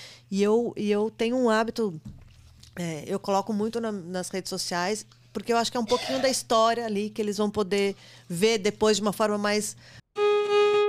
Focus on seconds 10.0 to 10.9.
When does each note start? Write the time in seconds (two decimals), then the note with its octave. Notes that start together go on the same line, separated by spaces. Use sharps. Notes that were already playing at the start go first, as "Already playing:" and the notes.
10.17 G#4
10.49 G#4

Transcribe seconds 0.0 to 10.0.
E eu, e eu tenho um hábito é, eu coloco muito na- nas redes sociais, porque eu acho que é um pouquinho da história ali que eles vão poder ver depois de uma forma mais.